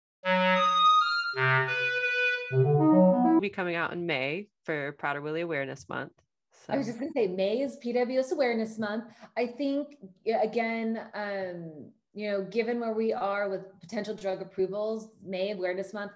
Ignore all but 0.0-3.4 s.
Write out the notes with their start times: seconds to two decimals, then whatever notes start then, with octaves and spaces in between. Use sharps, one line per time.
0.24 F#3
0.55 D#6
1.00 F6
1.36 C3
1.67 B4
2.02 B4
2.51 C3
2.63 D3
2.78 D#4
2.92 F#3
3.12 B3
3.24 E4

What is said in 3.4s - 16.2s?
be coming out in May for Prader-Willi Awareness Month. So. I was just going to say May is PWS Awareness Month. I think again, um, you know, given where we are with potential drug approvals, May Awareness Month